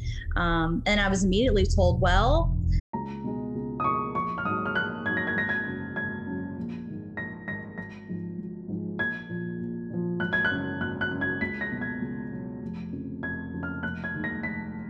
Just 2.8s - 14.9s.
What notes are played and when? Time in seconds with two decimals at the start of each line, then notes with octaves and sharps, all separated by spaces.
2.93 C#2 A#5
3.24 B2 G#3
3.55 C#2
3.80 D#6
3.84 B2 G#3 C#6
4.15 A#1 C#6
4.38 F6
4.45 G#2 F#3 D#6
4.66 F6
4.75 A#1 F#6
5.06 G#2 F#3 G#6
5.17 A#6
5.27 G#6
5.36 G#1 A#6
5.49 G#6
5.66 F#2 C#3 F#3
5.96 G#1 G#6
6.27 F#2 C#3 F#3
6.58 A#1
6.87 G#2 D#3 G#3
7.17 A#1 A#6
7.48 G#2 D#3 G#3 A#6
7.78 G#1 A#6
8.08 G#2 F3 G#3
8.39 G#1
8.68 G#2 F3 G#3
8.99 A#1 G#6
9.30 A#2 F3
9.60 A#1
9.90 A#2 F3
10.20 G#1 F#6
10.33 G#6
10.45 F#6
10.50 F#2 C#3
10.81 G#1 F#6
11.01 F#6
11.11 F#2 C#3
11.21 G#6
11.41 C#2 B6
11.61 A#6
11.72 B2 F#3
11.81 G#6
12.02 C#2
12.32 B2 F#3
12.62 F1
12.92 F2 C#3
13.23 F1 G#6
13.53 F2 C#3
13.63 F6
13.83 F1 F#6
14.04 G#6
14.14 D#2 D#3 G#3
14.24 A#6
14.43 F1 B6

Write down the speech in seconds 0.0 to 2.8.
Um, and I was immediately told, well,